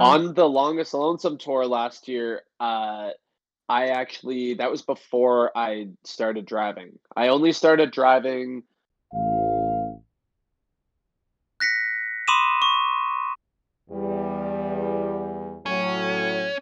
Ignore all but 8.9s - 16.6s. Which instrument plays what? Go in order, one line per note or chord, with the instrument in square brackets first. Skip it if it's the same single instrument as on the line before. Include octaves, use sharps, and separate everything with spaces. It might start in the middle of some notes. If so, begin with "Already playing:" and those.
[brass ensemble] A1 F5
[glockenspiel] F#6 A#6 B6 C#7
B5 C6 D6 D#6 D#7 E7
C#6
[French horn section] E2 G3
[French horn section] A2 F#3 [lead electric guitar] C#4